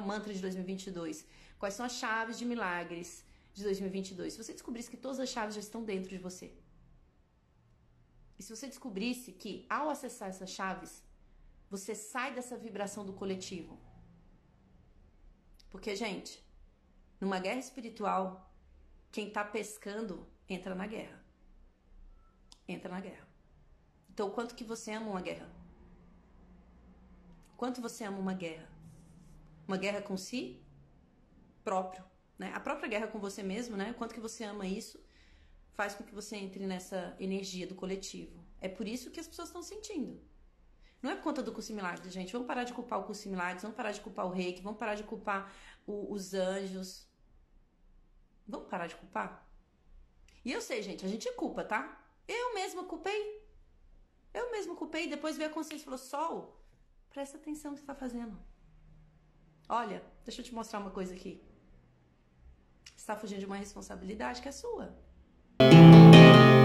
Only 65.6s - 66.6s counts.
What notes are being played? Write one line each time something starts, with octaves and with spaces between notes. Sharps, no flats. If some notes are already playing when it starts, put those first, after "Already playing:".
Already playing: C3 A3 E5
E3
A3
C3 D#5
C3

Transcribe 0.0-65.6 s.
o mantra de 2022, quais são as chaves de milagres de 2022? Se você descobrisse que todas as chaves já estão dentro de você. E se você descobrisse que ao acessar essas chaves, você sai dessa vibração do coletivo. Porque, gente, numa guerra espiritual, quem tá pescando entra na guerra. Entra na guerra. Então, quanto que você ama uma guerra? Quanto você ama uma guerra? Uma guerra com si próprio, né? A própria guerra com você mesmo, né? Quanto que você ama isso faz com que você entre nessa energia do coletivo. É por isso que as pessoas estão sentindo. Não é por conta do curso milagres, gente. Vamos parar de culpar o curso milagres, vamos parar de culpar o reiki, vamos parar de culpar o, os anjos. Vamos parar de culpar? E eu sei, gente, a gente culpa, tá? Eu mesma culpei. Eu mesma culpei. Depois veio a consciência e falou: Sol, Presta atenção no que está fazendo. Olha, deixa eu te mostrar uma coisa aqui. Está fugindo de uma responsabilidade que é sua.